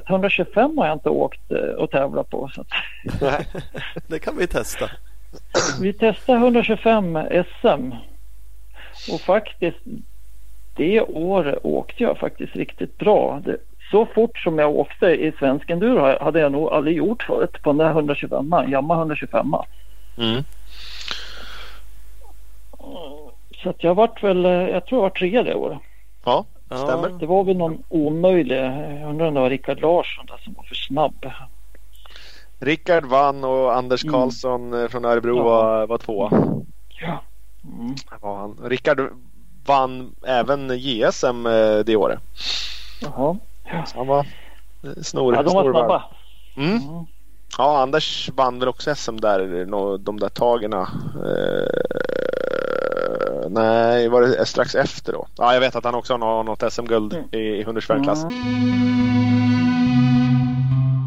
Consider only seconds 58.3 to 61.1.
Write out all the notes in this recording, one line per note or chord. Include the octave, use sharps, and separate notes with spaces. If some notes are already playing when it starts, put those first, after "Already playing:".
Already playing: B3
A2
G3
A2
G3
E3
C3
C3
C3
C3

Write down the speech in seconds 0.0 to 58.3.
att 125 har jag inte åkt eh, och tävlat på. Så det kan vi testa. vi testade 125 SM. Och faktiskt det året åkte jag faktiskt riktigt bra. Det, så fort som jag åkte i svensk enduro hade jag nog aldrig gjort förut på den där 125 Yamaha 125 Mm. Så att jag vart väl, jag tror jag var trea det året. Ja, stämmer. Det var väl någon omöjlig, jag undrar om det var Rickard Larsson där som var för snabb. Rickard vann och Anders Mm. Karlsson eh, från Örebro Ja. var, var tvåa. Ja. Mm. Var han. Rickard vann även JSM eh, det året. Jaha. Så han var eh, snor, ja, de var snabba. Mm. Mm. Ja, Anders vann väl också SM där, de där tagerna. Eh, nej, var det strax efter då? Ja, jag vet att han också har något SM-guld Mm. i, i 125-klassen.